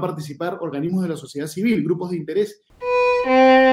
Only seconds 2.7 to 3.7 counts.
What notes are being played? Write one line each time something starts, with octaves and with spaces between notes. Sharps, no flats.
B4
C4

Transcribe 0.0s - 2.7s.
participar organismos de la sociedad civil, grupos de interés,